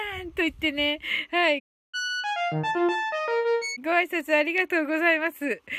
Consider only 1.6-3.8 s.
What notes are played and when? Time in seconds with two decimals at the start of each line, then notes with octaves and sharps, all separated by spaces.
1.94 F#6
2.09 F#6
2.24 G#5
2.36 F5
2.52 D#3
2.64 A5
2.75 F4
2.89 A5
3.12 D#5
3.28 A#4
3.45 A#4
3.62 C#7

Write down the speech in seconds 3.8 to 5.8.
ご挨拶ありがとうございます。